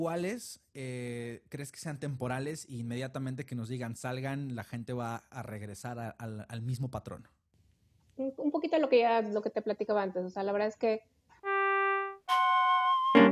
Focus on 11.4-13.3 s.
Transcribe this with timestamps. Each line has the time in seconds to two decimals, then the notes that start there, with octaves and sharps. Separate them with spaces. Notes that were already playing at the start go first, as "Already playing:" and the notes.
11.46 G4
12.29 F#5 C6
13.15 G3 A#3 C#4 D4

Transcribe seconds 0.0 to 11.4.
cuáles eh, crees que sean temporales e inmediatamente que nos digan salgan, la gente va a regresar a, a, al mismo patrón? Un poquito lo que ya lo que te platicaba antes. O sea, la verdad es que